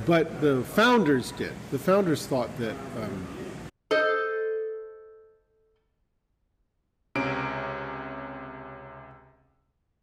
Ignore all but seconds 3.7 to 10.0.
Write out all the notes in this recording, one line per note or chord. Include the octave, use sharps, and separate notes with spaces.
A4 C5 D#5
C#2 C3 C#4 A#5 D7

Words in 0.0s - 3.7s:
But the founders did. The founders thought that um,